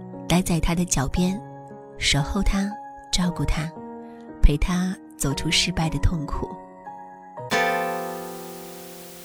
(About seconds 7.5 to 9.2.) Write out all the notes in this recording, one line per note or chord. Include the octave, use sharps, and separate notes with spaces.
F3 B3 F4 G4 A4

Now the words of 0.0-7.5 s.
待在他的脚边，守候他，照顾他，陪他走出失败的痛苦。